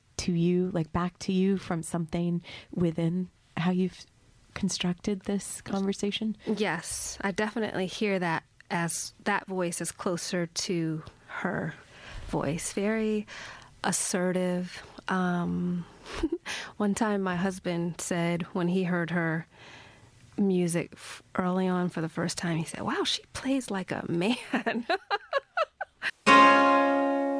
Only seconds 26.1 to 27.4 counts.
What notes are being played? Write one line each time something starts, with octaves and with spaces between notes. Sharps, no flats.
C#4 F4 C5 C#5 D#5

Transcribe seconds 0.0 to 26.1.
to you, like back to you from something within how you've constructed this conversation? Yes, I definitely hear that as that voice is closer to her voice. Very assertive. Um, one time, my husband said when he heard her music early on for the first time, he said, "Wow, she plays like a man."